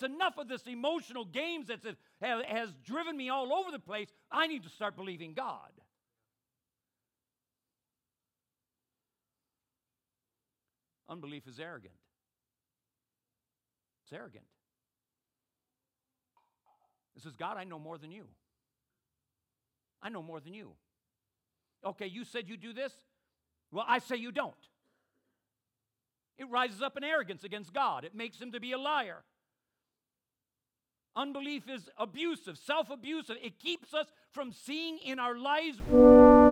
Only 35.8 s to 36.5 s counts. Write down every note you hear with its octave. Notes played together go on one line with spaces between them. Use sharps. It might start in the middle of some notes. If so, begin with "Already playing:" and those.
B3 D4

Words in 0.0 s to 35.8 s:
enough of this emotional games that has driven me all over the place. I need to start believing God. Unbelief is arrogant. It's arrogant. It says, God, I know more than you. I know more than you. Okay, you said you do this? Well, I say you don't. It rises up in arrogance against God, it makes him to be a liar. Unbelief is abusive, self abusive. It keeps us from seeing in our lives